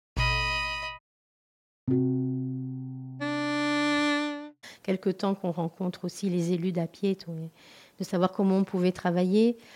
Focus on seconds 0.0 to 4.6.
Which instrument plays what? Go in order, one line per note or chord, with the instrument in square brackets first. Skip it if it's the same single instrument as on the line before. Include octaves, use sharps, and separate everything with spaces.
[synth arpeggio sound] A1 B2 [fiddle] D#5 B5
[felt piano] C3 F#4
[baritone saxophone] D4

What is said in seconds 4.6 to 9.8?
quelques temps qu'on rencontre aussi les élus d'Apiet, de savoir comment on pouvait travailler